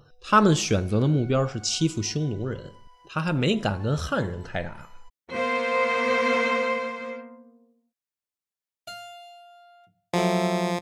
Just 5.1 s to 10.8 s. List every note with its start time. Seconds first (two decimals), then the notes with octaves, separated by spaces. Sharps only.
5.32 A#3 B3 C5
8.87 F5
10.14 F3 F#3 A3 E4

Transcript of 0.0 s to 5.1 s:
他们选择的目标是欺负匈奴人，他还没敢跟汉人开打。